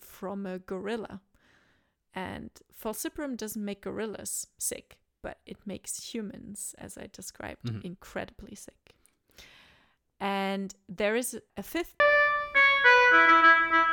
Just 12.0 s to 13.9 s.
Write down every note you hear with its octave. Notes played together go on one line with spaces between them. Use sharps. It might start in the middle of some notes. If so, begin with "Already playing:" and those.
Already playing: D5
C#5
B4
E4
E4
E4
E4